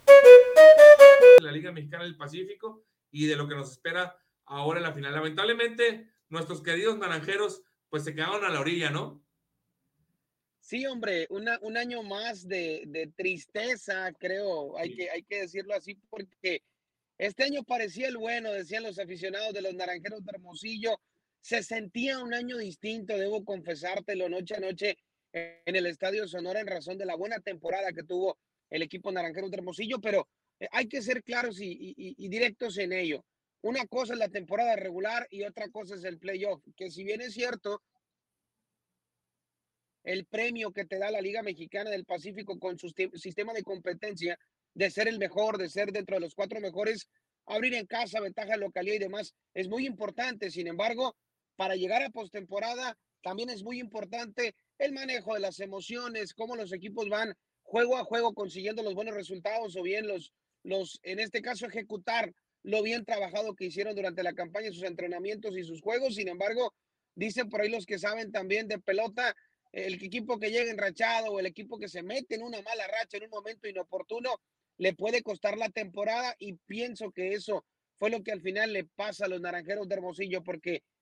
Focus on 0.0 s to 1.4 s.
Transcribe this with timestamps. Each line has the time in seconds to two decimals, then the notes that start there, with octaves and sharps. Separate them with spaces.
0.08 C#5
0.24 B4
0.56 D#5
0.78 D5
0.99 C#5
1.21 B4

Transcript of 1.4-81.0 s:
de la Liga Mexicana del Pacífico y de lo que nos espera ahora en la final. Lamentablemente, nuestros queridos naranjeros pues se quedaron a la orilla, ¿no? Sí, hombre, un año más de, tristeza, creo, hay, que, hay que decirlo así, porque este año parecía el bueno, decían los aficionados de los Naranjeros de Hermosillo, se sentía un año distinto, debo confesártelo, noche a noche en el Estadio Sonora en razón de la buena temporada que tuvo el equipo naranjero de Hermosillo, pero eh, hay que ser claros y, directos en ello. Una cosa es la temporada regular y otra cosa es el playoff, que si bien es cierto, el premio que te da la Liga Mexicana del Pacífico con su sistema de competencia de ser el mejor, de ser dentro de los cuatro mejores, abrir en casa, ventaja localidad y demás, es muy importante. Sin embargo, para llegar a postemporada, también es muy importante el manejo de las emociones, cómo los equipos van juego a juego consiguiendo los buenos resultados o bien los, los, en este caso, ejecutar lo bien trabajado que hicieron durante la campaña, sus entrenamientos y sus juegos. Sin embargo, dicen por ahí los que saben también de pelota, el equipo que llega enrachado o el equipo que se mete en una mala racha en un momento inoportuno, le puede costar la temporada y pienso que eso fue lo que al final le pasa a los Naranjeros de Hermosillo porque